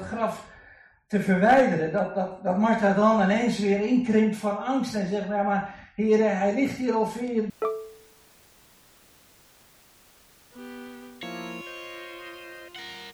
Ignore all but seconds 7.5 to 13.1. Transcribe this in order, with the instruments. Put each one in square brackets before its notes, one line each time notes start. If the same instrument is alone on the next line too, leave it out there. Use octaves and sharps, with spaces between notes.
[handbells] A4 E5 D6
[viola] B3 G4
[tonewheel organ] F3 A#3 E4 [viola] F4 [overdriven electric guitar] C#5
[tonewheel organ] C5 D#5
[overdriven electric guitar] A#4 F#5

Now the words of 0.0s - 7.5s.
graf te verwijderen. Dat, dat, dat Martha dan ineens weer inkrimpt van angst en zegt, nou maar heren, hij ligt hier al vier